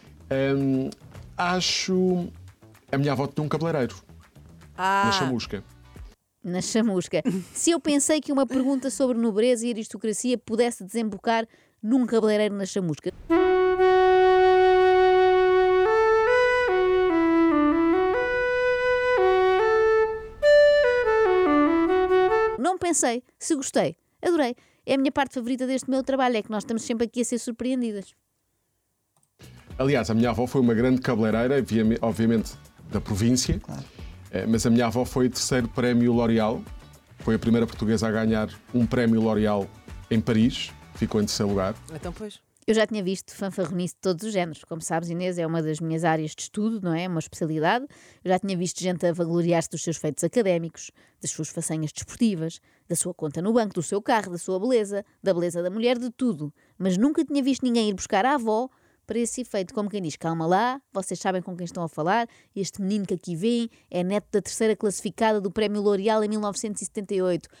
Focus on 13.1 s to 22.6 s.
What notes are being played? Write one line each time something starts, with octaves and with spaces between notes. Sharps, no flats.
E4
F#4
F#4
A4
B4
F#4
E4
D4
E4
F#4
B4
F#4
A4
D5
B4
A4
F#4
D4
E4
F#4
F#4
A4